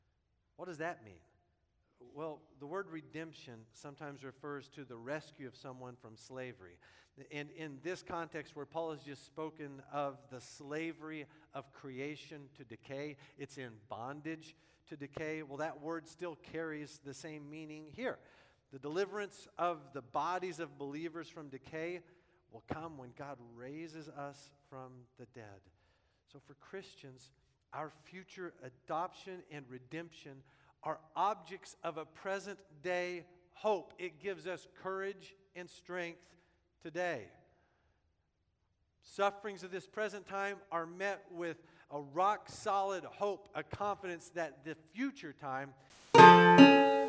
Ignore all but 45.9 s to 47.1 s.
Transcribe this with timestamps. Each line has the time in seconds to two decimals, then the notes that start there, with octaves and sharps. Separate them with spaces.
46.14 A#4
46.18 F3 A4
46.58 C#4